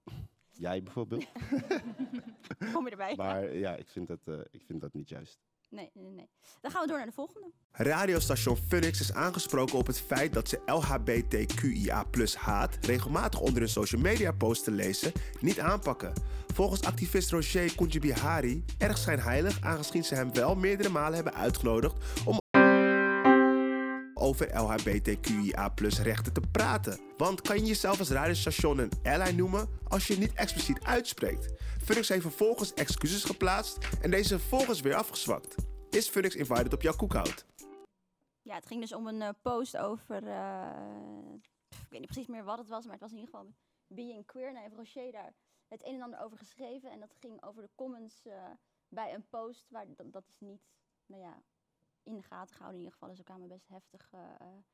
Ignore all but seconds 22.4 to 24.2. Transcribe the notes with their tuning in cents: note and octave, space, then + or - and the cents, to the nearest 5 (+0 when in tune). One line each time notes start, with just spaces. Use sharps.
G3 +0 C4 +0 G4 +0
C4 +10 G4 +0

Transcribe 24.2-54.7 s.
over LHBTQIA rechten te praten. Want kan je jezelf als radiostation een ally noemen als je niet expliciet uitspreekt? Phoenix heeft vervolgens excuses geplaatst en deze vervolgens weer afgezwakt. Is Phoenix invited op jouw cookout? Ja, het ging dus om een eh, post over. eh, pff, ik weet niet precies meer wat het was, maar het was in ieder geval Being Queer. Nou heeft Rocher daar het een en ander over geschreven. En dat ging over de comments eh, bij een post. Waar, dat, is niet nou ja, in de gaten gehouden in ieder geval. Dus er kwamen best heftige eh,